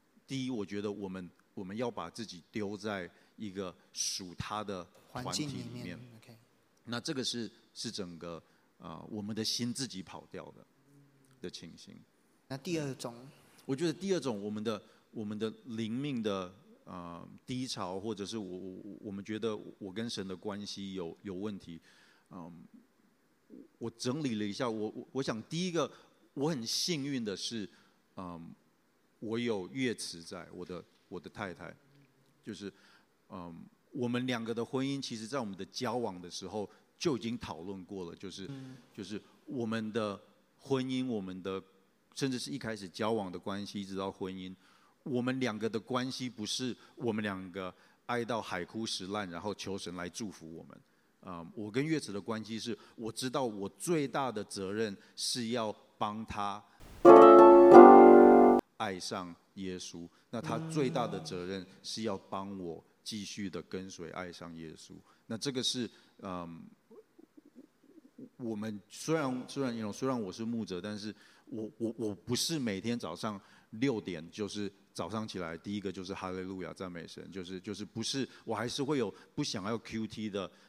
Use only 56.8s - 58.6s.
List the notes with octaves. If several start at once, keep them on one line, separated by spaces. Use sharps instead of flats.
A3 C#4 F4 D5
D#5
E5
A5
G3 B3 D4 F4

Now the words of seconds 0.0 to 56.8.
第一，我觉得我们我们要把自己丢在一个属他的环境里面，，OK，那这个是是整个啊、呃，我们的心自己跑掉的的情形。那第二种。我觉得第二种，我们的我们的灵命的呃低潮，或者是我我我们觉得我跟神的关系有有问题，嗯，我整理了一下，我我我想第一个我很幸运的是，嗯，我有月慈在我的我的太太，就是嗯，我们两个的婚姻，其实在我们的交往的时候就已经讨论过了，就是就是我们的婚姻，我们的。甚至是一开始交往的关系，一直到婚姻，我们两个的关系不是我们两个爱到海枯石烂，然后求神来祝福我们。啊、我跟月子的关系是，我知道我最大的责任是要帮他